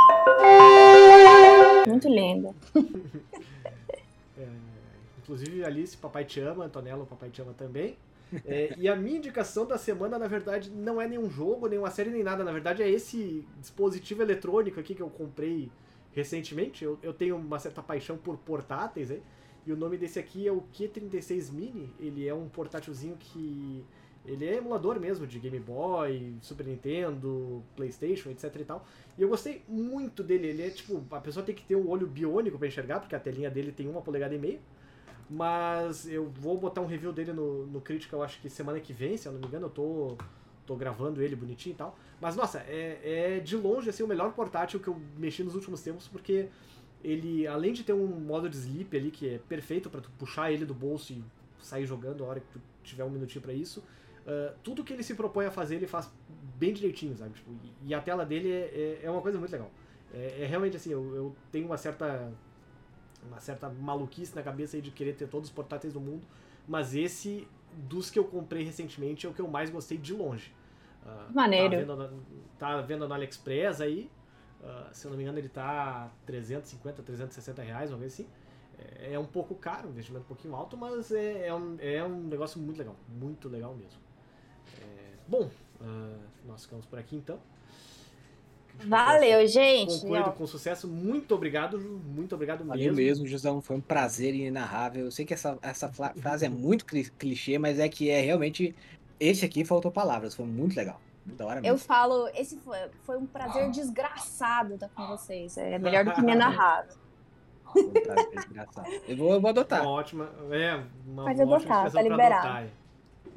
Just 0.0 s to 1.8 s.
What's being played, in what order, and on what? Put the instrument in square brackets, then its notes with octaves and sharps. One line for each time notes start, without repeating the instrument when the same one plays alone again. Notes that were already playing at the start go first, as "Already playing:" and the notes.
Already playing: [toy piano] C6
E5
C5
[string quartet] G4 [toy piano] G5
[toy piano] C6
E5
C5
G5
C6
E5
C5